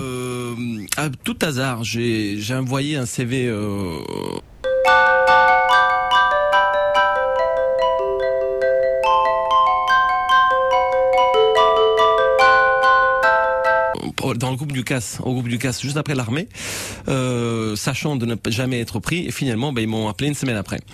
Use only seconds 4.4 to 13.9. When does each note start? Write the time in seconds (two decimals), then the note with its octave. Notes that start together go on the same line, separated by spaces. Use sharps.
4.64 C5
4.85 F#5 A5 D6 F#6
5.07 C5
5.27 F#5 A5 D6 F#6
5.48 F#5
5.69 B5 D6 G6
5.90 F#5
6.11 B5 D6 G6
6.31 D5
6.52 G5 B5 E6 G6
6.74 D5
6.95 G5 B5 E6 G6
7.16 C5
7.36 E5 B5
7.57 C5
7.79 E5 B5
7.99 G4
8.20 C5 E5
8.41 G4
8.62 C5 E5
8.83 E5
9.04 A5 C6
9.25 E5
9.45 A5
9.51 C6
9.67 F#5
9.88 C6 G6
10.09 F#5
10.29 C6 G6
10.51 C5
10.71 F#5 B5
10.92 C5
11.13 F#5 B5
11.34 A4
11.55 E5 B5 D6
11.77 A4
11.98 E5 B5 D6
12.18 C5
12.39 G5 C6 F#6
12.60 C5
12.82 G5 C6 F#6
13.02 C5
13.23 E5 A5 E6 G6
13.44 C5
13.65 E5 A5 E6 G6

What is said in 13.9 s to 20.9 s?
dans le groupe du CAS, au groupe du CAS juste après l'armée, euh, sachant de ne jamais être pris. Et finalement, ben, ils m'ont appelé une semaine après.